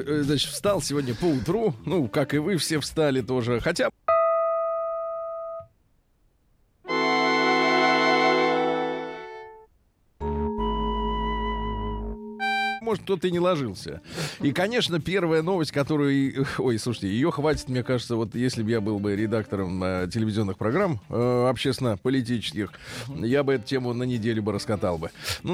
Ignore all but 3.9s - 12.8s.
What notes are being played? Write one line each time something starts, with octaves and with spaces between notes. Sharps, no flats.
E5 D#6
E3 C4 F#4 A4 E5 F#5 C6
D2 A3 G#4 A#5
G#1 B5
G5